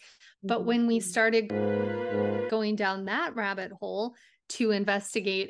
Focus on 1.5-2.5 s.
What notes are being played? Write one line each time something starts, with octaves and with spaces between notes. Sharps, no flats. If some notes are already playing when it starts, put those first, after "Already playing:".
Already playing: G#2 A#3 F4 B4
G#2